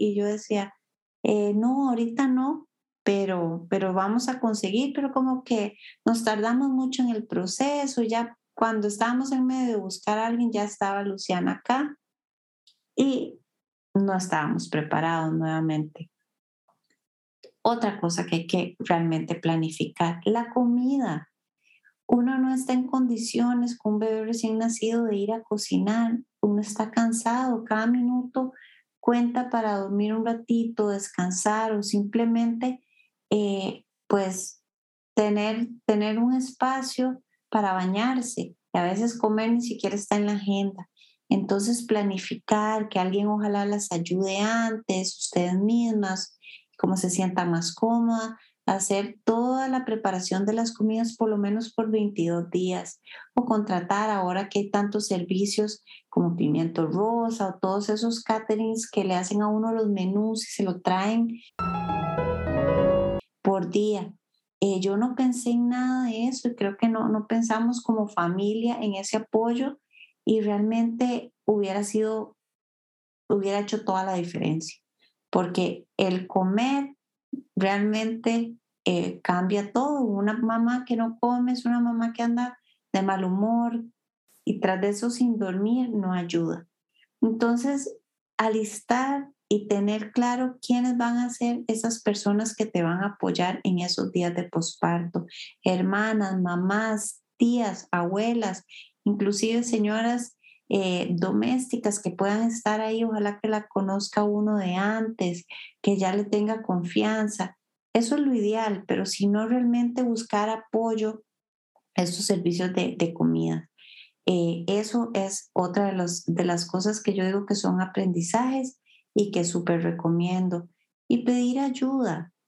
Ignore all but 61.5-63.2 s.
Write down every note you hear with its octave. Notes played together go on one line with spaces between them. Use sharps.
A#1 E6
G#5
G#2 D#3 G#5
E5
E1 B4
E2 C#3 E3 D#5
C#5
B4
G1 C#5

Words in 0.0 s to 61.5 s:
Y yo decía, eh, no, ahorita no, pero, pero vamos a conseguir, pero como que nos tardamos mucho en el proceso, ya cuando estábamos en medio de buscar a alguien, ya estaba Luciana acá y no estábamos preparados nuevamente. Otra cosa que hay que realmente planificar, la comida. Uno no está en condiciones con un bebé recién nacido de ir a cocinar, uno está cansado, cada minuto cuenta para dormir un ratito, descansar o simplemente eh, pues tener, tener un espacio para bañarse. Y a veces comer ni siquiera está en la agenda. Entonces planificar, que alguien ojalá las ayude antes, ustedes mismas, cómo se sienta más cómoda, hacer toda la preparación de las comidas por lo menos por 22 días o contratar ahora que hay tantos servicios como pimiento rosa o todos esos caterings que le hacen a uno los menús y se lo traen